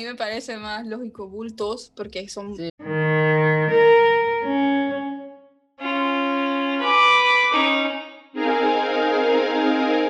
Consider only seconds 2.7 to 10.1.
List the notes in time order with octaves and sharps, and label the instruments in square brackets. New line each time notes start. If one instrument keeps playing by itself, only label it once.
[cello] D#3
A#4
C#4
[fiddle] C#4 F4
B4 D6
C#4 D#4
[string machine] C4 D#4 G#4 A#4 F5 G#5